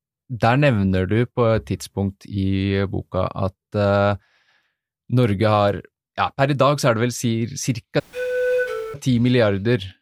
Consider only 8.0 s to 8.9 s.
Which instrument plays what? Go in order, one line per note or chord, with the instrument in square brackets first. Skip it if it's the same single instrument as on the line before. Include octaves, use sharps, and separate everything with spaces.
[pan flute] B4
A4